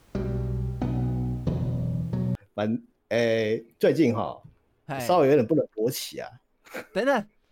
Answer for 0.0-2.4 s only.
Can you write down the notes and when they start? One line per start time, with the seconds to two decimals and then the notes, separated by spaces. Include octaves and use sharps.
0.15 B1 B2 G3
0.81 B1 B2 B3
1.46 F#1 E2 B2 E3
2.13 B2 F#3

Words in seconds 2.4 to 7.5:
反哎，最近哈，稍微有点不能勃起啊。等等。